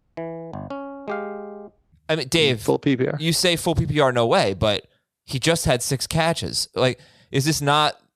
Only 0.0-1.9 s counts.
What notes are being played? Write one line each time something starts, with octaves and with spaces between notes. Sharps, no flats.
E3
G1
C#4
G#3 G4 F5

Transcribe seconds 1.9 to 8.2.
I mean, Dave, full PPR. you say full PPR, no way, but he just had six catches. Like, is this not